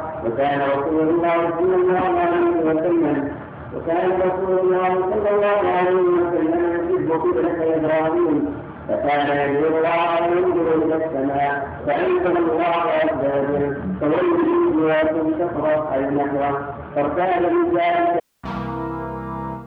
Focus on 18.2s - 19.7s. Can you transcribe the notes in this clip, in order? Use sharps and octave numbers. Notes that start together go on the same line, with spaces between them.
C2 E3 A#3